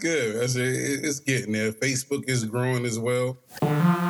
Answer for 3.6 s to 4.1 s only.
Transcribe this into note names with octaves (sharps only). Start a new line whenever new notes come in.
D3
F3